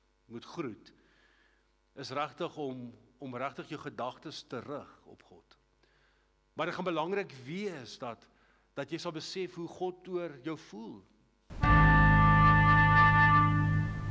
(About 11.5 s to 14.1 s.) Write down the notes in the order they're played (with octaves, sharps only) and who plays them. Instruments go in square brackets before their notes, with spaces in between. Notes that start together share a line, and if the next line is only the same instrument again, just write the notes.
[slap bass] G#1 [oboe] D4